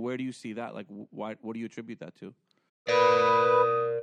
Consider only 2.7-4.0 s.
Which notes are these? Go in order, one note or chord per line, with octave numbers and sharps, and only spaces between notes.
A#4 B4 D5 D#6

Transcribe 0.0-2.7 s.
Where do you see that? Like, wh- why? What do you attribute that to?